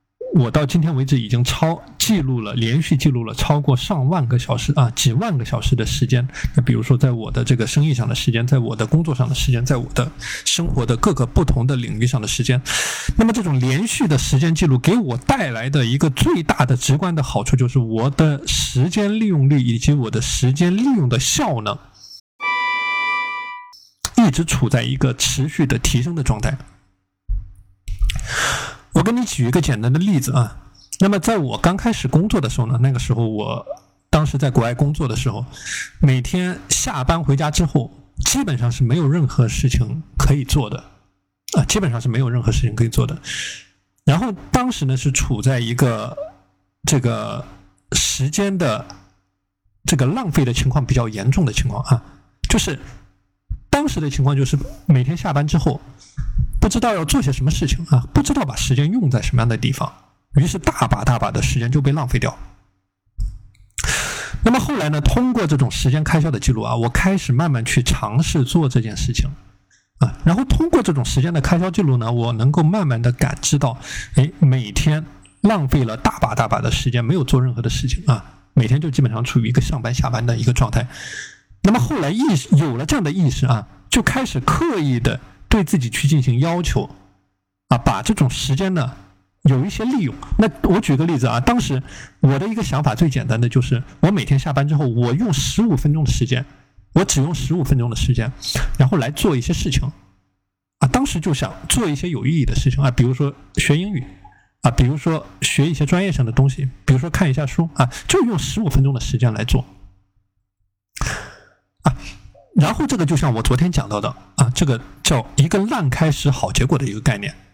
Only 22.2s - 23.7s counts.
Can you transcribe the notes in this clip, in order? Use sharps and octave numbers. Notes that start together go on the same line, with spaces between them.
B5 D6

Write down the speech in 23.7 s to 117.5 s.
一直处在一个持续的提升的状态。我跟你举一个简单的例子啊，那么在我刚开始工作的时候呢，那个时候我当时在国外工作的时候，每天下班回家之后，基本上是没有任何事情可以做的啊，基本上是没有任何事情可以做的。然后当时呢是处在一个这个时间的这个浪费的情况比较严重的情况啊，就是当时的情况就是每天下班之后。知道要做些什么事情啊，不知道把时间用在什么样的地方，于是大把大把的时间就被浪费掉。那么后来呢，通过这种时间开销的记录啊，我开始慢慢去尝试做这件事情啊，然后通过这种时间的开销记录呢，我能够慢慢的感知到，哎，每天浪费了大把大把的时间，没有做任何的事情啊，每天就基本上处于一个上班下班的一个状态。那么后来意识有了这样的意识啊，就开始刻意的。对自己去进行要求，啊，把这种时间呢有一些利用。那我举个例子啊，当时我的一个想法最简单的就是，我每天下班之后，我用十五分钟的时间，我只用十五分钟的时间，然后来做一些事情，啊，当时就想做一些有意义的事情啊，比如说学英语，啊，比如说学一些专业上的东西，比如说看一下书啊，就用十五分钟的时间来做，然后这个就像我昨天讲到的啊，这个叫一个烂开始好结果的一个概念